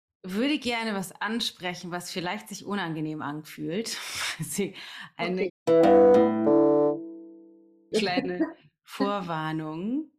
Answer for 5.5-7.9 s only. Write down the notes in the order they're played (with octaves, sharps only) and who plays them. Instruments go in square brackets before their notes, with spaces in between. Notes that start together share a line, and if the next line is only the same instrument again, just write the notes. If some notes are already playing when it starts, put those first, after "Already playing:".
[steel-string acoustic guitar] E3
[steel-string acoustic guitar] G2 [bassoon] B3
[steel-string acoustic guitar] A2
[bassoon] D3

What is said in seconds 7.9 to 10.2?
kleine Vorwarnung.